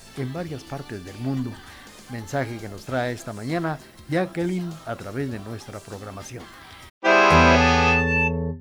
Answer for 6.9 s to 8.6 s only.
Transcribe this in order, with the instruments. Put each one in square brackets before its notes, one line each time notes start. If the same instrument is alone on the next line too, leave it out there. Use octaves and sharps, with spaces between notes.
[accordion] G3 E4 C5 [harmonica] B3 G4 G#4
[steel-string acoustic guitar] E2 A4 C#5
[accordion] A5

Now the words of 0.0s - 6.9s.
en varias partes del mundo. Mensaje que nos trae esta mañana Jacqueline a través de nuestra programación.